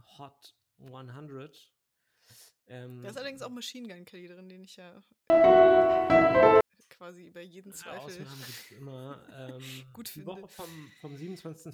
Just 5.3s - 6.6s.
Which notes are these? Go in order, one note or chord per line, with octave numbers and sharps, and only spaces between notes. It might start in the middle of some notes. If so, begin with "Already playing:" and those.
Already playing: E4 E5
F#4 F#5
E4 E5
C5
A4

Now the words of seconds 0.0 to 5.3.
Hot 100. Ähm, Da ist allerdings auch Machine Gun Kelly drin, den ich ja